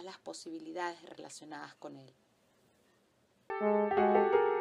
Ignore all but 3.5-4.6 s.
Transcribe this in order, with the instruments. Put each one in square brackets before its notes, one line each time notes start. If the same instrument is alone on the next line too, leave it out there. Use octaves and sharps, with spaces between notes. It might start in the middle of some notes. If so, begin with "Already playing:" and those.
Already playing: [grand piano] G4 A4
[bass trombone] G#3
[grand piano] G4
[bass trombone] G#3 [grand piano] F#4 G#4
[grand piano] G4 A4
G#4 A#4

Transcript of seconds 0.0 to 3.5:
las posibilidades relacionadas con él.